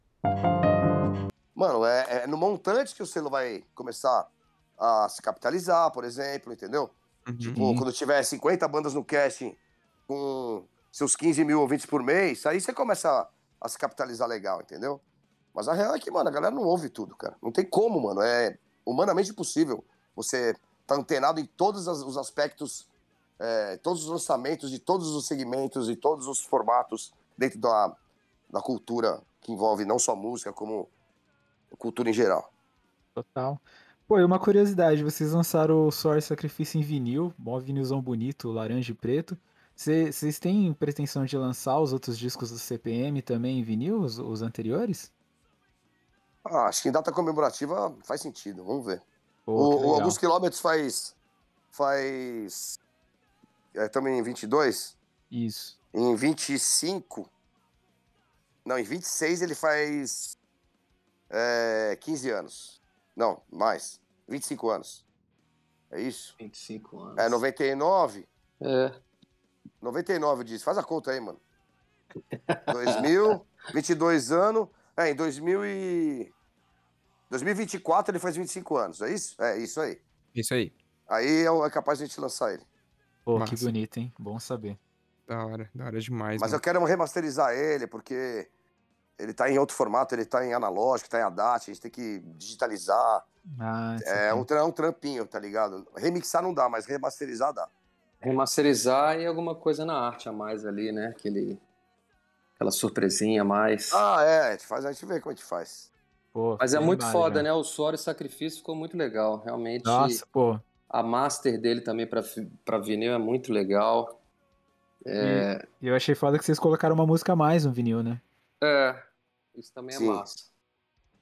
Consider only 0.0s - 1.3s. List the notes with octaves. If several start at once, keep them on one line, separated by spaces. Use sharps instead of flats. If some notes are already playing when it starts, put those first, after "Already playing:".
G2 F5
D3 F3 F5
G2 D#5
D3 F3
G2